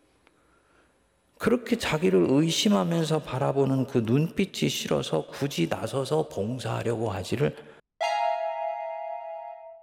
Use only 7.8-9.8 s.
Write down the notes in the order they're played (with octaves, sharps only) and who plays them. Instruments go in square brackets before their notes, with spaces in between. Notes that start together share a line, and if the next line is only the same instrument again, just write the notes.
[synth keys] E5 F5 G#5 A#5 C7